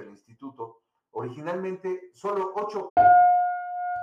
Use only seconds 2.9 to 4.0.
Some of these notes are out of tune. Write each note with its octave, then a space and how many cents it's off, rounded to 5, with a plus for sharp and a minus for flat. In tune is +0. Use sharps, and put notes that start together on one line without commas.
F5 +40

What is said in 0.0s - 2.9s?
del instituto, originalmente solo ocho